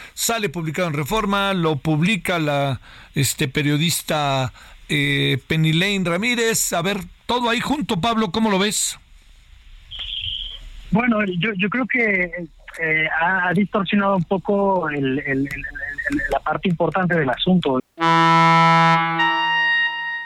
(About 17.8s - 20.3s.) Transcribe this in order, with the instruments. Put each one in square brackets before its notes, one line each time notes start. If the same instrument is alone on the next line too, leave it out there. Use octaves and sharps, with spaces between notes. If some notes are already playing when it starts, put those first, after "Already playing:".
[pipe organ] E3
A#5